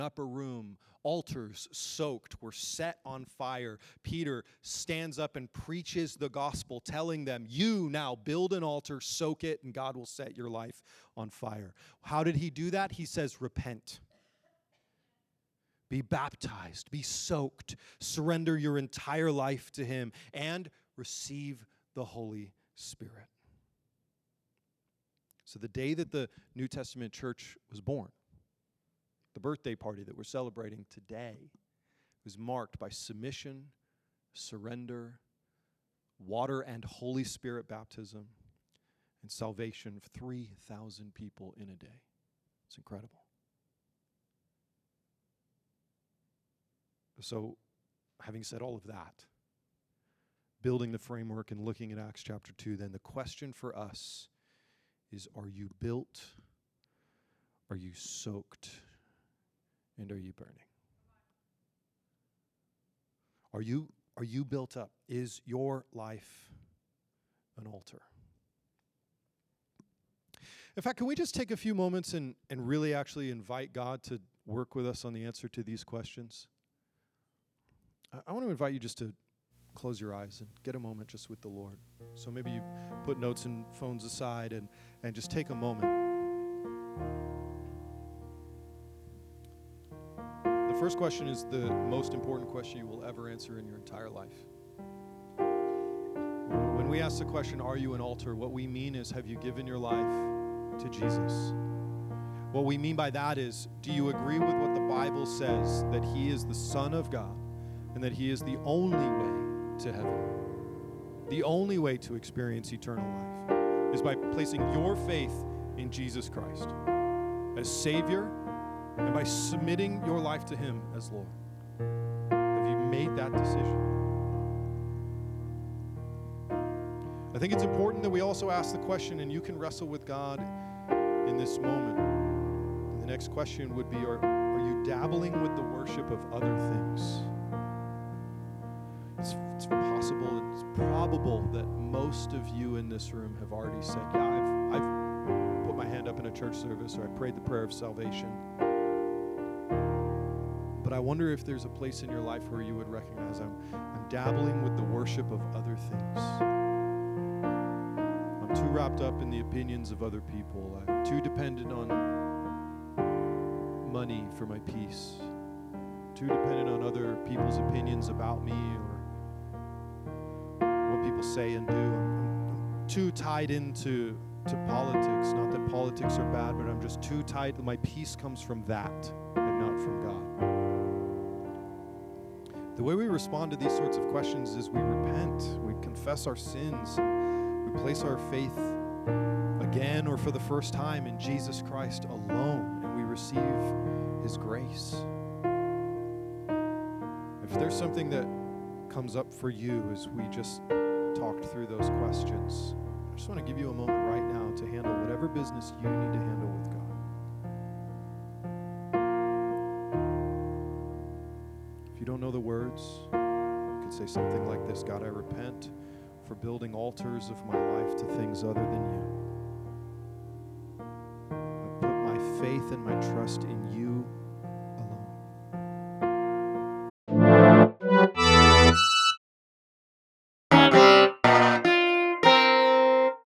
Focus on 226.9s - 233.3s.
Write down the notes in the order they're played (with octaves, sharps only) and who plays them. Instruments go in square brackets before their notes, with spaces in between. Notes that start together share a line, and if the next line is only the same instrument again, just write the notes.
[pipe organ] A2 E3 F3 A3 D4
F#3 G3 B4
E2 B3 A4 B5 D6 E6
E6 F#6
[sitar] D#2 C#4
C3 G3 C4
A#2
F4
C4 A#4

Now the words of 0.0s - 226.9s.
upper room, altars soaked, were set on fire. Peter stands up and preaches the gospel, telling them, You now build an altar, soak it, and God will set your life on fire. How did he do that? He says, Repent. Be baptized, be soaked, surrender your entire life to Him, and receive the Holy Spirit. So, the day that the New Testament church was born, the birthday party that we're celebrating today, was marked by submission, surrender, water and Holy Spirit baptism, and salvation of 3,000 people in a day. It's incredible. So, having said all of that, building the framework and looking at Acts chapter 2, then the question for us is Are you built? Are you soaked? And are you burning? Are you, are you built up? Is your life an altar? In fact, can we just take a few moments and, and really actually invite God to work with us on the answer to these questions? I want to invite you just to close your eyes and get a moment just with the Lord. So maybe you put notes and phones aside and, and just take a moment. The first question is the most important question you will ever answer in your entire life. When we ask the question, Are you an altar? what we mean is, Have you given your life to Jesus? What we mean by that is, Do you agree with what the Bible says that He is the Son of God? and that He is the only way to heaven. The only way to experience eternal life is by placing your faith in Jesus Christ as Savior and by submitting your life to Him as Lord. Have you made that decision? I think it's important that we also ask the question, and you can wrestle with God in this moment. And the next question would be Are, are you dabbling with the worship of other things? Probable that most of you in this room have already said, Yeah, I've, I've put my hand up in a church service or I prayed the prayer of salvation. But I wonder if there's a place in your life where you would recognize I'm, I'm dabbling with the worship of other things. I'm too wrapped up in the opinions of other people. I'm too dependent on money for my peace, too dependent on other people's opinions about me or say and do. I'm, I'm too tied into to politics. Not that politics are bad, but I'm just too tied. My peace comes from that and not from God. The way we respond to these sorts of questions is we repent, we confess our sins, we place our faith again or for the first time in Jesus Christ alone, and we receive His grace. If there's something that comes up for you as we just talked through those questions, I just want to give you a moment right now to handle whatever business you need to handle with God. If you don't know the words, you could say something like this God, I repent for building altars of my life to things other than you. I put my faith and my trust in you alone.